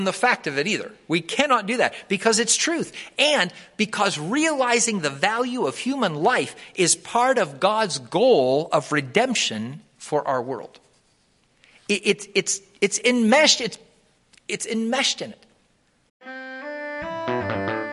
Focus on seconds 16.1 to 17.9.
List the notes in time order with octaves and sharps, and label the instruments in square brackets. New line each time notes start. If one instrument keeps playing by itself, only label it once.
[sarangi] C4
D4
[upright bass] G3 [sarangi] E4
[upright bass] A2
B2
[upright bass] G2 [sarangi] D4
[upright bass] A2
G2
A2